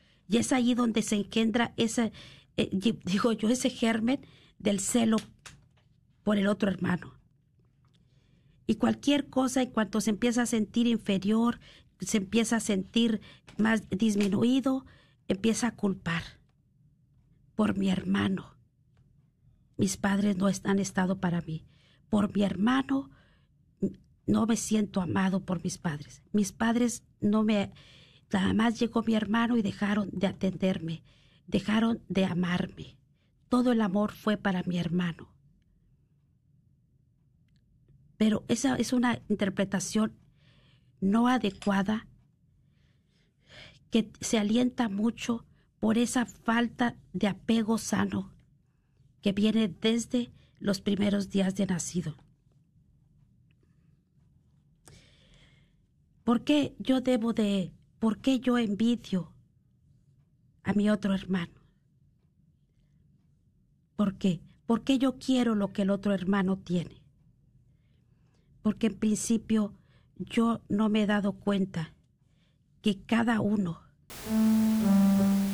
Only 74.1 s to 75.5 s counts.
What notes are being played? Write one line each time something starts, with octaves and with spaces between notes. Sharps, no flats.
A3
G3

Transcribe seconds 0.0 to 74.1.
Y es ahí donde se engendra ese, eh, digo yo, ese germen del celo por el otro hermano. Y cualquier cosa en cuanto se empieza a sentir inferior, se empieza a sentir más disminuido, empieza a culpar por mi hermano. mis padres no han estado para mí. Por mi hermano no me siento amado por mis padres. Mis padres no me... Nada más llegó mi hermano y dejaron de atenderme, dejaron de amarme. Todo el amor fue para mi hermano. Pero esa es una interpretación no adecuada que se alienta mucho por esa falta de apego sano que viene desde los primeros días de nacido. ¿Por qué yo debo de, por qué yo envidio a mi otro hermano? ¿Por qué? ¿Por qué yo quiero lo que el otro hermano tiene? Porque en principio yo no me he dado cuenta que cada uno,